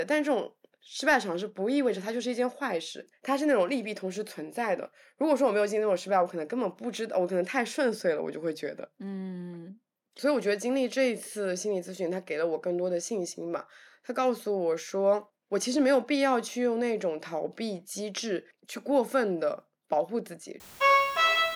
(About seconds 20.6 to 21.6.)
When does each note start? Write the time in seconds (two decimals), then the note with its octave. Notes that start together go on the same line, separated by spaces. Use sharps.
20.81 C#5
21.17 E5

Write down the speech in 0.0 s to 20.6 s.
但是这种失败尝试不意味着它就是一件坏事，它是那种利弊同时存在的。如果说我没有经历那种失败，我可能根本不知道，我可能太顺遂了，我就会觉得。嗯所以我觉得经历这一次心理咨询，它给了我更多的信心吧。它告诉我说，我其实没有必要去用那种逃避机制去过分的保护自己。